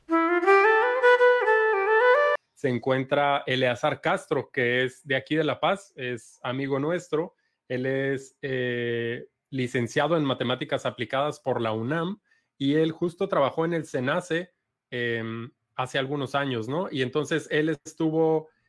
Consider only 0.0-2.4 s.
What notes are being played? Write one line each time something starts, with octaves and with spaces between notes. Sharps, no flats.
E4
F4
F4
G4
A4
B4
C5
B4
B4
G4
A4
G4
A4
B4
D5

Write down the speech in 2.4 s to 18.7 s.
se encuentra Eleazar Castro, que es de aquí de La Paz, es amigo nuestro. Él es eh, licenciado en matemáticas aplicadas por la UNAM y él justo trabajó en el SENACE em, hace algunos años, ¿no? Y entonces él estuvo